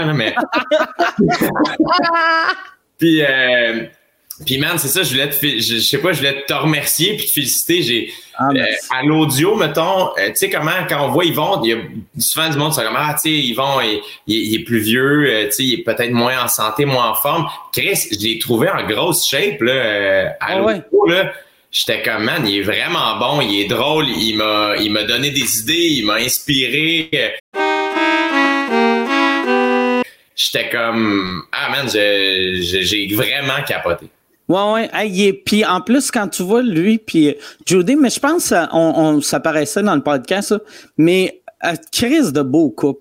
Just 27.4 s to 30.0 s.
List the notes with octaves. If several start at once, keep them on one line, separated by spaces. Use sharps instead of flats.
D#4 G4
D#4 E4
C#4
A#3 G4
C#4 E4
B3 G4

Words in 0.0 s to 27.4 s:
Là, mais... puis, euh, puis man, c'est ça, je voulais te, je, je sais pas, je voulais te remercier puis te féliciter. J'ai, Ah, euh, à l'audio, mettons, euh, tu sais comment, quand on voit Yvon, il y a souvent du monde qui comme, ah, tu sais, Yvon, il, il- il est plus vieux, euh, tu sais, il est peut-être moins en santé, moins en forme. Chris, je l'ai trouvé en grosse shape, là, euh, à Ah l'audio, ouais? là. J'étais comme, man, il est vraiment bon, il est drôle, il m'a, il m'a donné des idées, il m'a inspiré.